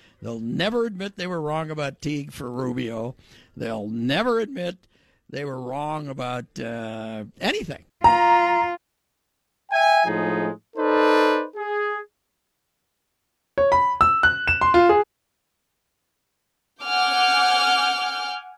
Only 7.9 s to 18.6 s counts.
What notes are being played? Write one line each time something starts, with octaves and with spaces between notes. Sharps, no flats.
F4 A#5
E5 G5 G#5
A2 F3 G#3 D#4 G#4
D#4 A4 B4 C5 D5
G#4
C#5
B5
E6
F#6
E7
C6
F4
G#4
F#5 G#5 D6 F6 G6